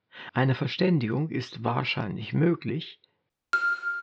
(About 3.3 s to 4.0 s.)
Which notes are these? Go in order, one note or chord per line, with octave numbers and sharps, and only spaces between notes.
F6